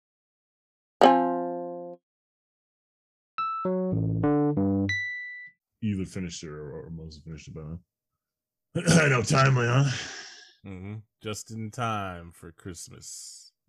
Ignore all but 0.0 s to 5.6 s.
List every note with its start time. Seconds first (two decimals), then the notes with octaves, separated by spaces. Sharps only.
1.01 F3 C4 G#5
3.38 E6
3.65 F#3
3.92 A1
4.23 D3
4.57 G2
4.89 B6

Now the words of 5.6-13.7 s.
either finished it or, or most finished it by then. I know, timely, huh? hmm Just in time for Christmas.